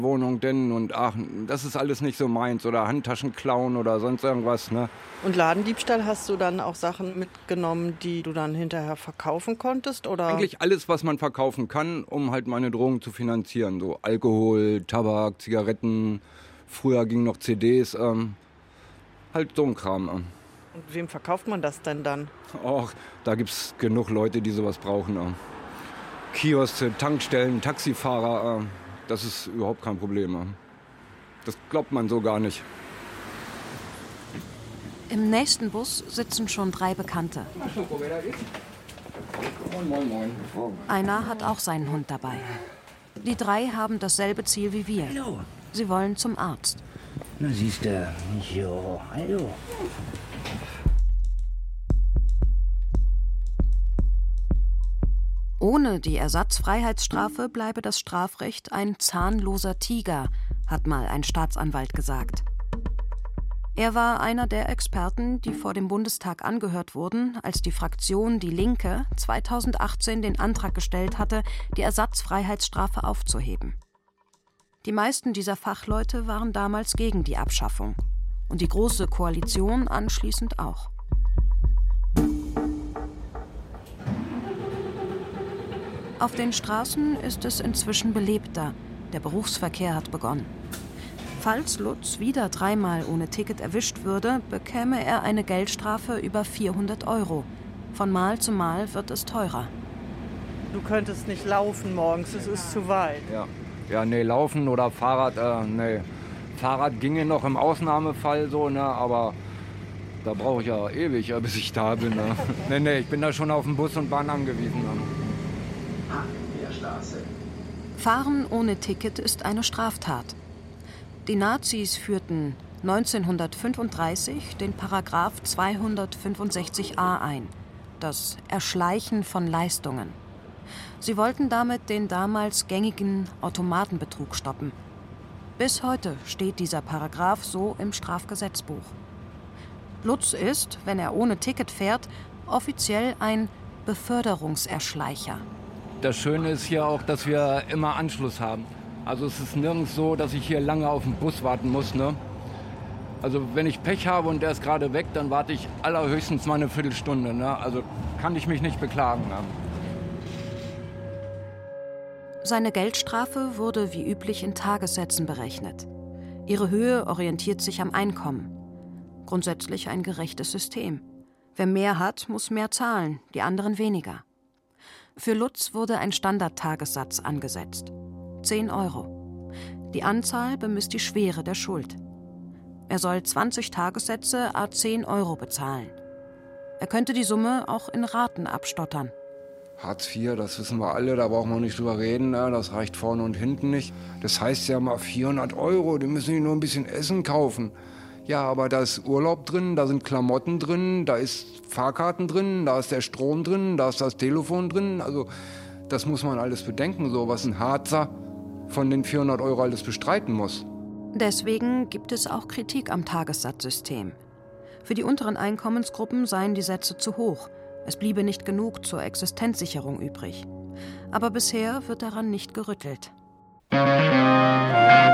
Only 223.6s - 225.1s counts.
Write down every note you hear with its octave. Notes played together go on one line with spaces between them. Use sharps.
C#3 C#5
C#3
D#3
C3
D#5
A#2 F5
C3